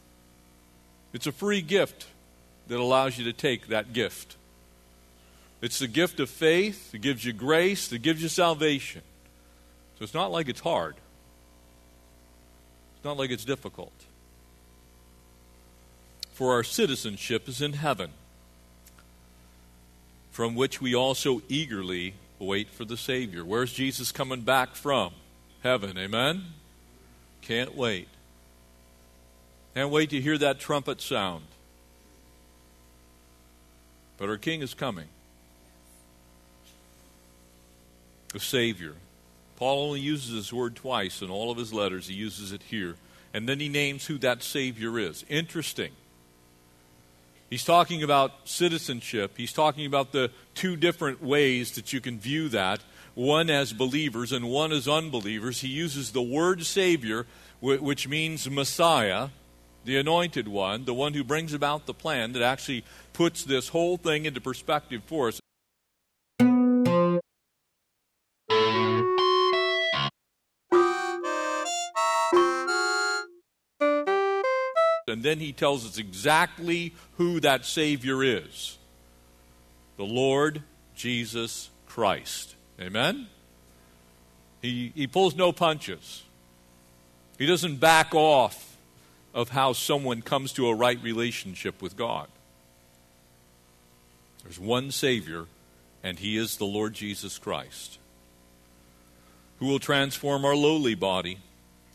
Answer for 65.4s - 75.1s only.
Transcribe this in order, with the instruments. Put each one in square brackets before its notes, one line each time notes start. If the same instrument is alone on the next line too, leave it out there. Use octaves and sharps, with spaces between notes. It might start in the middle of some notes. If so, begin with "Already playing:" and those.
[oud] B3
F3
[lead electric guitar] A2 [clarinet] A4
[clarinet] F#4
[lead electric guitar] C6
E5
C#2
[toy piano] F4 D6 D#6 [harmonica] F#4 G5
[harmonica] D#4 C5 D5
F5
E5 A#5 C#6
[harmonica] C4 [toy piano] F4 C#6
[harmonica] F#4 G#4 F6
[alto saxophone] D4
G4
C5
E5